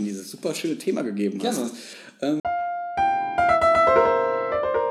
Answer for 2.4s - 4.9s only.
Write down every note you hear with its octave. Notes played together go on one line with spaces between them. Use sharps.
F5
G5
F5
E5
E5
E5
C5
A#4
C5
D5
C5
A#4